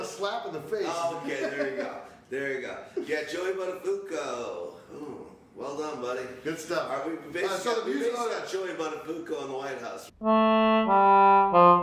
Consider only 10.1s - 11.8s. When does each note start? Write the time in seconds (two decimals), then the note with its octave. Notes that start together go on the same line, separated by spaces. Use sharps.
10.23 A3
10.88 G3
11.53 F3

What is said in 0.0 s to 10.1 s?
slap in the face. Oh, okay, there you go. There you go. Yeah, Joey Buttafuoco. Ooh, well done, buddy. Good stuff. Right, we basically, Uh, so the music- got Joey Buttafuoco in the White House